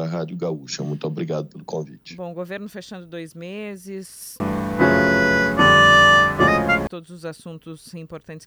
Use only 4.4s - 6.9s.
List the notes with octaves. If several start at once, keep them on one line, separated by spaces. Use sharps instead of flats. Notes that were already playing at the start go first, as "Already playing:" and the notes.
Already playing: G2 E3 A3 D4 F#4
F#2 C#3 F3 A3 C#4 B4
F2 D3 G3 D5
D2 C#3 F3 G#3 C#4 D5
D#5
F5